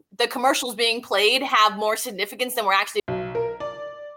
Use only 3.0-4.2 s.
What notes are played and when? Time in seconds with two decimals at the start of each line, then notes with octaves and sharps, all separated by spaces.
3.08 B1
3.35 A#4
3.60 D5